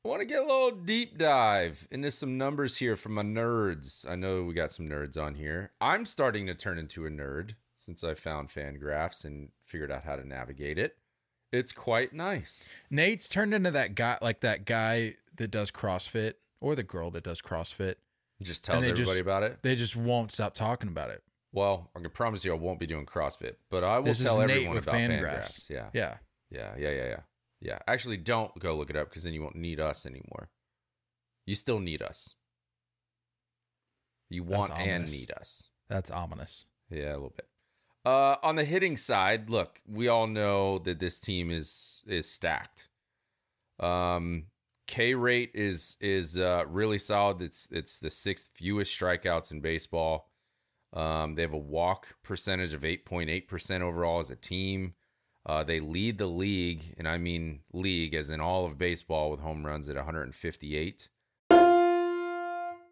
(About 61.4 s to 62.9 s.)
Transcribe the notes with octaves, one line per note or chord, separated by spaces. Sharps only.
F4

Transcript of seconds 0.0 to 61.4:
I want to get a little deep dive into some numbers here from my nerds. I know we got some nerds on here. I'm starting to turn into a nerd since I found Fangraphs and figured out how to navigate it. It's quite nice. Nate's turned into that guy, like that guy that does CrossFit or the girl that does CrossFit. Just tells everybody just- about it. They just won't stop talking about it. Well, I can promise you I won't be doing CrossFit, but I will This tell everyone about Fangraphs. Fangraphs. Yeah. Yeah. Yeah, yeah, yeah, yeah. Yeah. Actually, don't go look it up because then you won't need us anymore. You still need us. You want and ominous. need us. That's ominous. Yeah, a little bit. Uh, on the hitting side, look, we all know that this team is is stacked. Um, K rate is is uh, really solid. It's it's the sixth fewest strikeouts in baseball. Um, they have a walk percentage of eight point eight percent overall as a team. Uh, they lead the league, and I mean league as in all of baseball with home runs at 158.